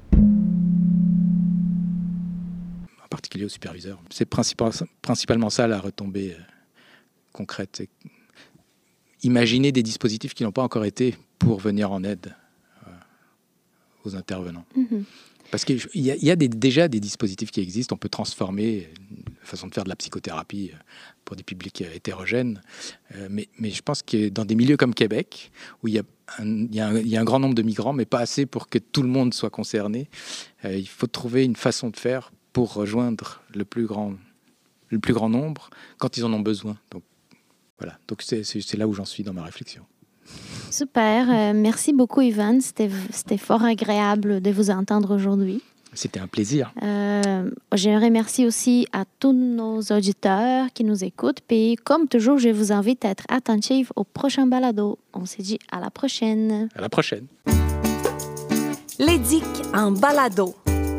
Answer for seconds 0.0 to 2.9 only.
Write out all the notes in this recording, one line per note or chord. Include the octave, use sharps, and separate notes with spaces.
F3 G#3